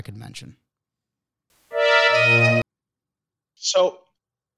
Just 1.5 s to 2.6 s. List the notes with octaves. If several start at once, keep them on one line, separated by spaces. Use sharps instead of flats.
A#4 D5 E5
A#2 D#5